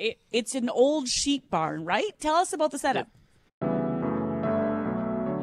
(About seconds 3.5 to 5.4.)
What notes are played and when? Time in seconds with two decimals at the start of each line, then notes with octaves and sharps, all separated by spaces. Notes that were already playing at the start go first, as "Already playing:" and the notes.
3.61 D2 C#3 E3 G3 B3 E5
4.02 F#2 C#3 E3 A3
4.43 G1 G2 D3 A3 E5
4.85 B1 B2 F#3 A3
5.26 D3 F#3 C#5